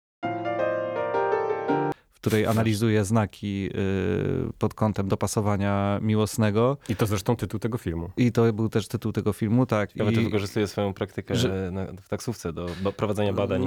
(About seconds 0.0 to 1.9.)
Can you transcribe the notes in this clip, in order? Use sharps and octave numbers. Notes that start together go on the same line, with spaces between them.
A2 F3 F5
D5 F5
C5 D#5
A#4 D5
G4 A#4
A4
A4
D3 F3 G4 A#4